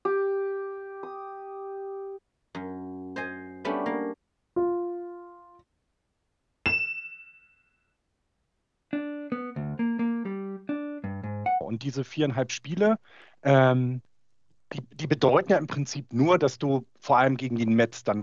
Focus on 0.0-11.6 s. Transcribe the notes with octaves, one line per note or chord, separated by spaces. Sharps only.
G4
D#6
F#2
C5 D#5 G#5
G3 A3 B3 C#4 D4
A#3
F4
E7
D4
B3
D2
A#3
A#3
G3
D4
G2
G#2
F#5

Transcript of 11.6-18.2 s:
Und diese viereinhalb Spiele, ähm, die, die, bedeuten ja im Prinzip nur, dass du vor allem gegen die Mets dann